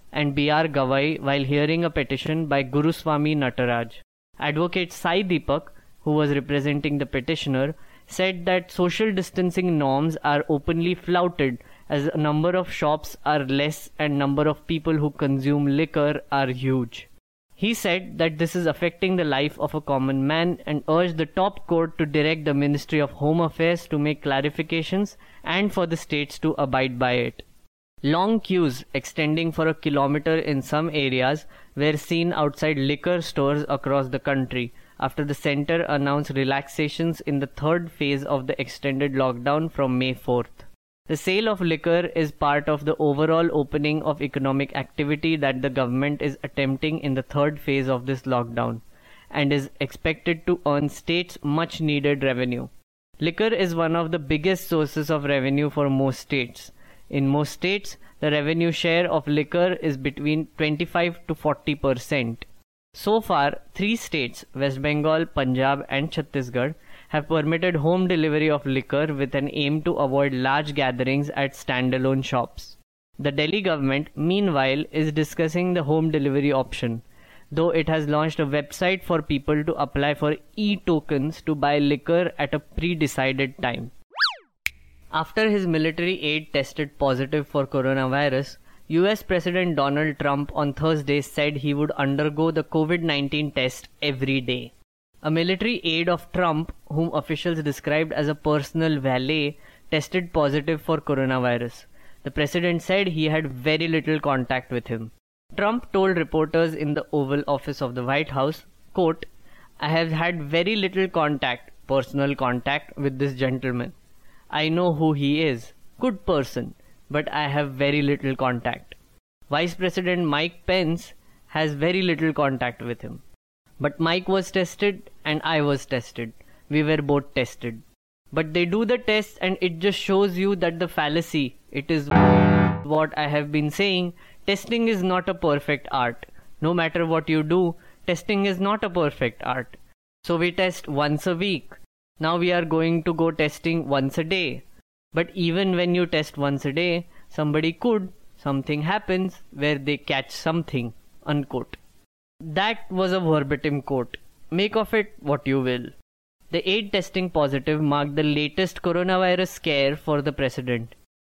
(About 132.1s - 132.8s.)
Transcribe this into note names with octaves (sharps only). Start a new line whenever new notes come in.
E2 G2 B2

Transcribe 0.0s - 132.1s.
and B.R. Gavai while hearing a petition by Guruswamy Nataraj. Advocate Sai Deepak, who was representing the petitioner, said that social distancing norms are openly flouted as a number of shops are less and number of people who consume liquor are huge. He said that this is affecting the life of a common man and urged the top court to direct the Ministry of Home Affairs to make clarifications and for the states to abide by it. Long queues extending for a kilometer in some areas were seen outside liquor stores across the country after the center announced relaxations in the third phase of the extended lockdown from May 4th. The sale of liquor is part of the overall opening of economic activity that the government is attempting in the third phase of this lockdown and is expected to earn states much needed revenue. Liquor is one of the biggest sources of revenue for most states. In most states, the revenue share of liquor is between 25 to 40 percent. So far, three states, West Bengal, Punjab, and Chhattisgarh, have permitted home delivery of liquor with an aim to avoid large gatherings at standalone shops. The Delhi government, meanwhile, is discussing the home delivery option, though it has launched a website for people to apply for e tokens to buy liquor at a pre decided time. After his military aide tested positive for coronavirus, US President Donald Trump on Thursday said he would undergo the COVID 19 test every day. A military aide of Trump, whom officials described as a personal valet, tested positive for coronavirus. The president said he had very little contact with him. Trump told reporters in the Oval Office of the White House, quote, I have had very little contact, personal contact, with this gentleman. I know who he is. Good person. But I have very little contact. Vice President Mike Pence has very little contact with him. But Mike was tested and I was tested. We were both tested. But they do the test and it just shows you that the fallacy, it is